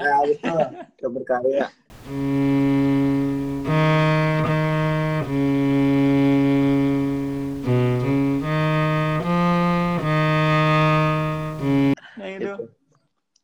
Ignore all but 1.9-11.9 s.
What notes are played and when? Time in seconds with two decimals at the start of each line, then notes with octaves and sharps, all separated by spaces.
2.09 C#3
3.68 D#3
4.47 D#3
5.26 C#3
7.64 B2
8.04 C#3
8.44 D#3
9.23 F3
10.03 D#3
11.61 C#3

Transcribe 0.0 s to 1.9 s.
Ya betul, berkarya.